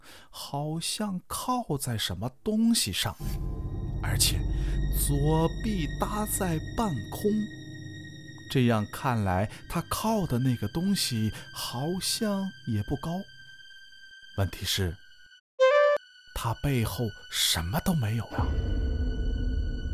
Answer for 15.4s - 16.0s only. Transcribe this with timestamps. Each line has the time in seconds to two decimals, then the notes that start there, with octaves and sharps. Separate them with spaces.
15.60 C5
15.71 D5